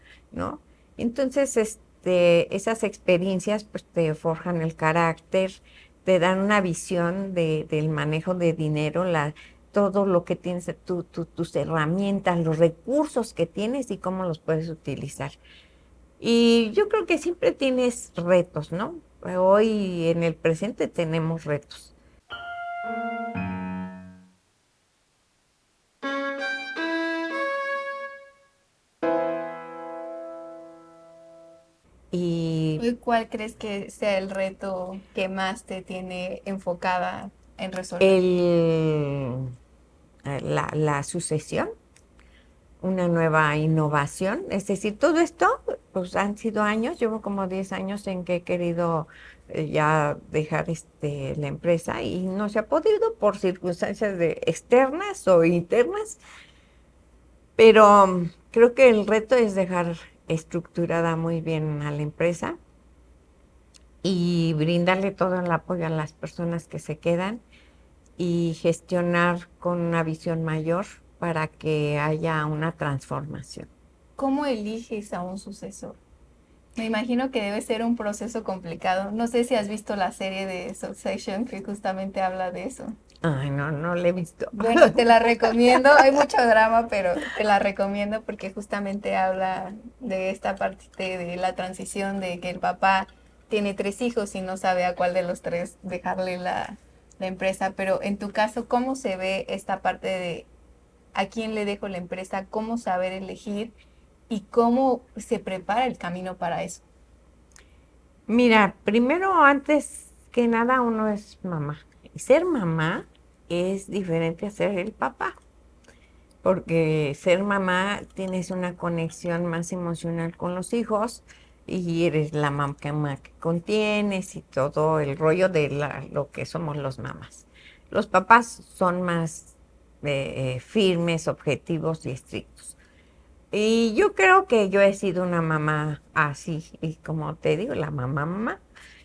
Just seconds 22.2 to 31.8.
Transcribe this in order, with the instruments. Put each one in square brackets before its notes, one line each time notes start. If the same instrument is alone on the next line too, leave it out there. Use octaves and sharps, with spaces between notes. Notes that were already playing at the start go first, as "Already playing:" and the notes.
[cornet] F5 [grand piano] F6 F#7 G7
[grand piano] A3 A#3
F#2 D#7
[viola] C#4
G5
E4
C#5
[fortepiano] E3 B3 E4 C5 G#5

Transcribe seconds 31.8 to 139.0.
Y ¿Cuál crees que sea el reto que más te tiene enfocada en resolver? El eh, la, sucesión, una nueva innovación. Es decir, todo esto, pues han sido años, llevo como 10 años en que he querido eh, ya dejar este, la empresa y no se ha podido por circunstancias de externas o internas, pero um, creo que el reto es dejar estructurada muy bien a la empresa y brindarle todo el apoyo a las personas que se quedan y gestionar con una visión mayor para que haya una transformación. ¿Cómo eliges a un sucesor? Me imagino que debe ser un proceso complicado. No sé si has visto la serie de Succession que justamente habla de eso. Ay, no, no la he visto. Bueno, te la recomiendo. Hay mucho drama, pero te la recomiendo porque justamente habla de esta parte de la transición de que el papá tiene tres hijos y no sabe a cuál de los tres dejarle la, la empresa, pero en tu caso, ¿cómo se ve esta parte de a quién le dejo la empresa, cómo saber elegir y cómo se prepara el camino para eso? Mira, primero, antes que nada, uno es mamá. Ser mamá es diferente a ser el papá, porque ser mamá tienes una conexión más emocional con los hijos y eres la mamá que contienes y todo el rollo de la, lo que somos los mamás. Los papás son más eh, firmes, objetivos y estrictos. Y yo creo que yo he sido una mamá así, y como te digo, la mamá mamá.